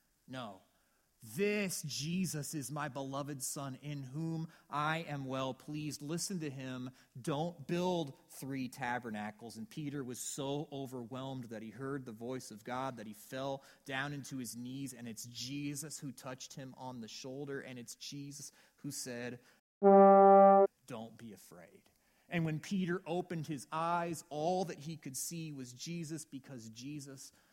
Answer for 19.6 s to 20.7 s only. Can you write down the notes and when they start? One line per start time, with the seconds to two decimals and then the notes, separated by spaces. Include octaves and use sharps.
19.84 G3